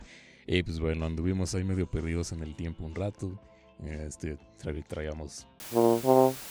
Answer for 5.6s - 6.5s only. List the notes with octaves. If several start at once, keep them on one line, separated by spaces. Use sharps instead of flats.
A#2
C3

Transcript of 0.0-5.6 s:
Y pues bueno, anduvimos ahí medio perdidos en el tiempo un rato. Este, tra- traíamos